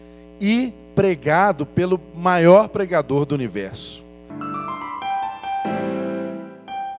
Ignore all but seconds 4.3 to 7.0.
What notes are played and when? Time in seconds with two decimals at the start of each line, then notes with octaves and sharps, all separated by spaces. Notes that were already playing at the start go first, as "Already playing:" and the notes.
Already playing: G2 D3 A3 E4
4.41 E6
4.54 D6
4.68 C6
4.81 B5
5.02 G5
5.23 A5
5.43 G5
5.65 A2 E3 G3 C4 E4
6.68 G5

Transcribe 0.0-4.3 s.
e pregado pelo maior pregador do universo,